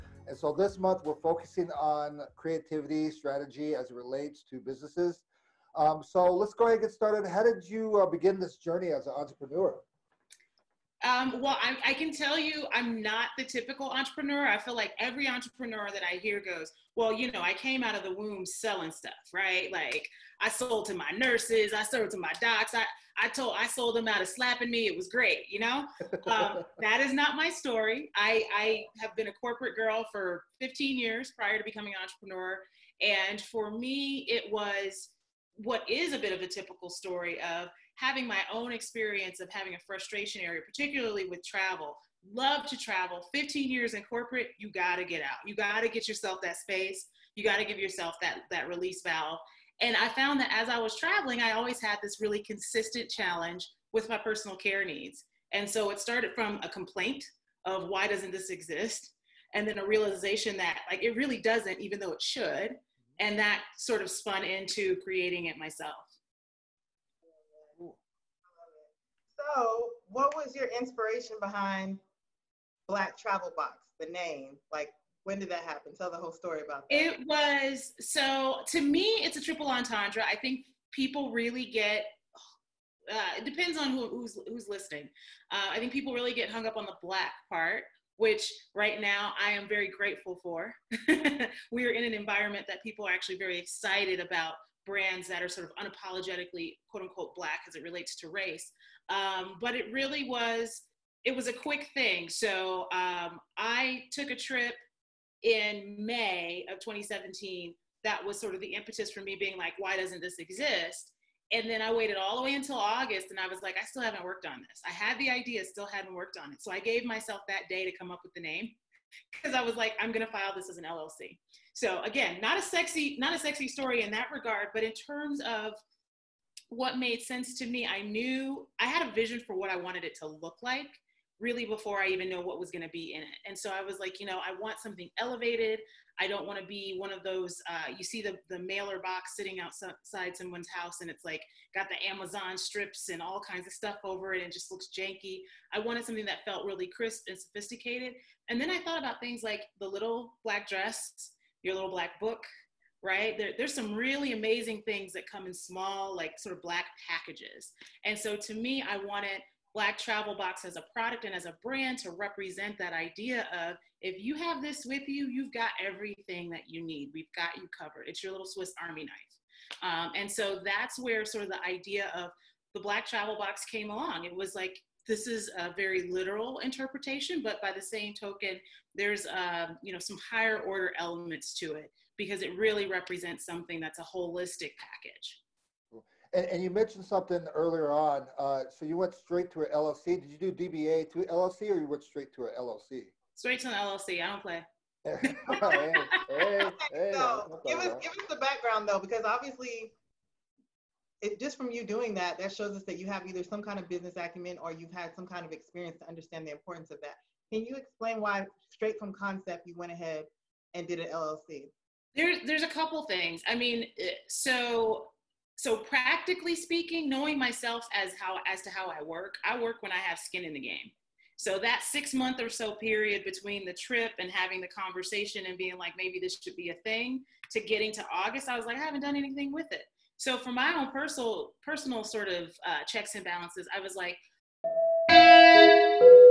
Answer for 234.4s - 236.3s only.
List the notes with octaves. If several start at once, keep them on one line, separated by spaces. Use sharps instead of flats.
E5
E4 F5
G#4
B4